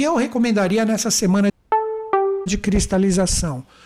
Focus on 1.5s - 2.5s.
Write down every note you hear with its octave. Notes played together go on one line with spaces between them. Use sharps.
A4
G4